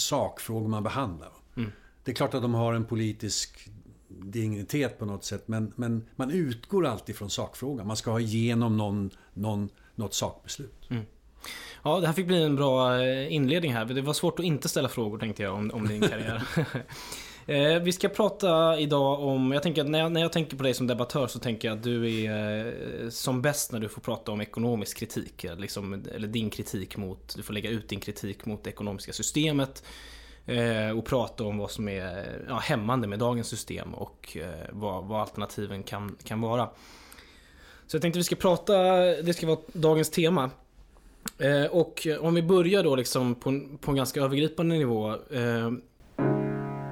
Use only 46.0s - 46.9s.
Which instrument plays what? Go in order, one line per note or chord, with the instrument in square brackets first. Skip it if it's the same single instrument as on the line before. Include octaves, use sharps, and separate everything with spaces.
[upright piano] C#3 G#3 D#4 F#4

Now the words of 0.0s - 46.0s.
sakfrågor man behandlar. Det är klart att de har en politisk dignitet på något sätt men, men man utgår alltid från sakfrågan. Man ska ha igenom någon, någon, något sakbeslut. Mm. Ja, det här fick bli en bra eh, inledning här. Det var svårt att inte ställa frågor tänkte jag om, om din karriär. Eh, Vi ska prata idag om, jag tänker att när jag, när jag tänker på dig som debattör så tänker jag att du är eh, som bäst när du får prata om ekonomisk kritik. Eh, liksom, eller din kritik mot, du får lägga ut din kritik mot det ekonomiska systemet eh, Och prata om vad som är ja, hämmande med dagens system och eh, vad, vad alternativen kan, kan vara. Så jag tänkte vi ska prata, det ska vara dagens tema. Eh, och om vi börjar då liksom på, en- på en ganska övergripande nivå. Eh,